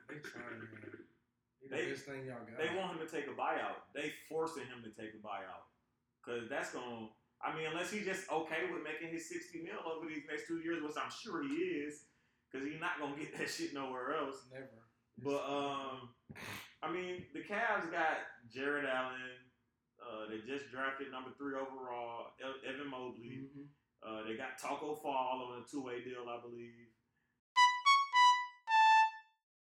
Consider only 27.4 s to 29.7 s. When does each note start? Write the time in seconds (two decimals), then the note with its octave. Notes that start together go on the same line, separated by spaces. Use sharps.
27.57 B5
27.86 C#6
28.14 B5
28.69 A5